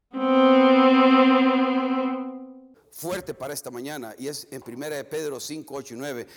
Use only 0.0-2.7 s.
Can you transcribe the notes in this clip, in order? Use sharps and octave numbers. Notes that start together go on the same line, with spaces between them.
B3 C4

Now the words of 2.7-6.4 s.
fuerte para esta mañana, y es en 1 de Pedro 5, 8 y 9.